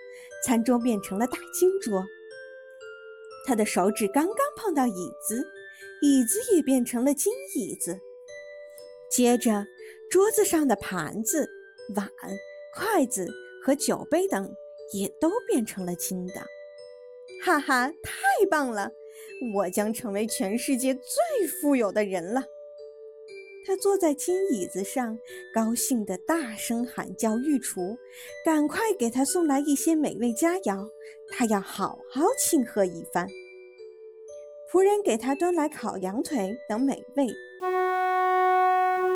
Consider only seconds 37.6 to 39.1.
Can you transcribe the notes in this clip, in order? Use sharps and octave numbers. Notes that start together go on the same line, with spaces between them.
F#4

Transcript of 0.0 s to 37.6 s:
餐桌变成了大金桌。他的手指刚刚碰到椅子，椅子也变成了金椅子。接着，桌子上的盘子、碗、筷子和酒杯等也都变成了金的。哈哈，太棒了！我将成为全世界最富有的人了。他坐在金椅子上，高兴地大声喊叫御厨：“赶快给他送来一些美味佳肴，他要好好庆贺一番。”仆人给他端来烤羊腿等美味，